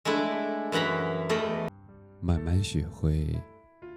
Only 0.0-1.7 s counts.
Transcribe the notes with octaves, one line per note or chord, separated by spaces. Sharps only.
G#3 A3 D4 E4
F#2 E3 F#5 A#5 B5
E2 A3 D5 D#5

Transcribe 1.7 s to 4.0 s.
慢慢学会